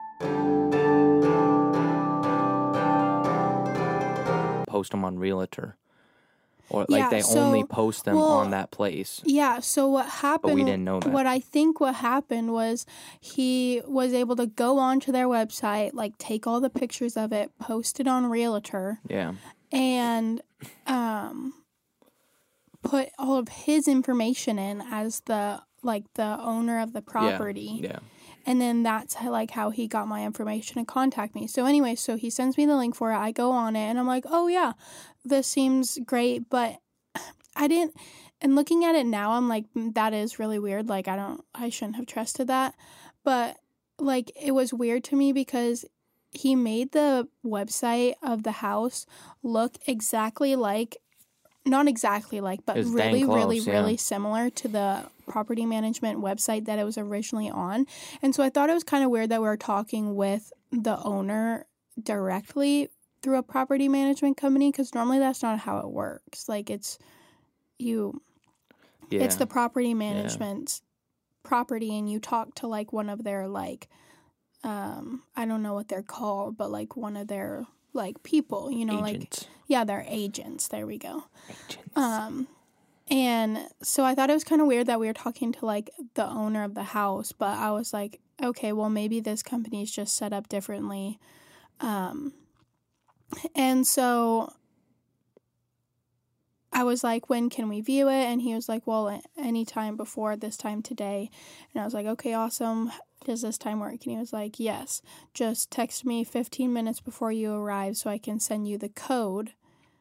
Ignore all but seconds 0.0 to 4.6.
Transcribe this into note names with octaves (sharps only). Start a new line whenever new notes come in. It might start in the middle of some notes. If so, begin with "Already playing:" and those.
Already playing: A5
F2 D3 G3
F2 D3 G3 A5
C3 E3 G3 D4
C3 E3 G3 D4
C3 E3 G3 D4
C3 E3 G3 D4 G5
F5
E2 C3 G3
C5
E2 C3 G3 D5
C5
C5
E2 C3 G3 A#4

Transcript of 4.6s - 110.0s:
post them on Realtor. Or like Yeah, they so- only post them well, on that place. yeah, so what happened, but we didn't know that. what I think what happened was he was able to go onto their website, like take all the pictures of it, post it on Realtor. Yeah. and um put all of his information in as the like the owner of the property. Yeah. and then that's how, like how he got my information and contact me. So anyway so he sends me the link for it. I go on it and i'm like oh yeah this seems great but i didn't and looking at it now i'm like "Mm, that is really weird. Like i don't i shouldn't have trusted that. But like it was weird to me because he made the website of the house look exactly like not exactly like but was dang really really yeah. really similar to the property management website that it was originally on and so i thought it was kind of weird that we were talking with the owner directly through a property management company because normally that's not how it works like it's you Yeah. it's the property management property and you talk to like one of their like um i don't know what they're called but like one of their like people you know agents. like yeah they're agents there we go agents. um and so i thought it was kind of weird that we were talking to like the owner of the house but i was like okay well maybe this company is just set up differently um and so I was like, when can we view it? And he was like, well, anytime before this time today. And I was like, okay, awesome. Does this time work? And he was like, yes. Just text me 15 minutes before you arrive so I can send you the code